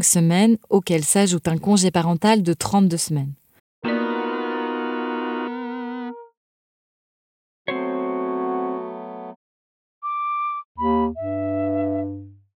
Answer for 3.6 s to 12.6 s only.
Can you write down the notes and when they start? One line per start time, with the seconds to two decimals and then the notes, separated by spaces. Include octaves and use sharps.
3.85 A#3 B3 D#4 F4 F#4 A#4 D5
7.68 F#3 A3 B3 C4 F#4 C5 C#5
10.03 D6
10.78 D#2 B5
11.16 G2 E5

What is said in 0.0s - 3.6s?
semaines, auquel s'ajoute un congé parental de 32 semaines,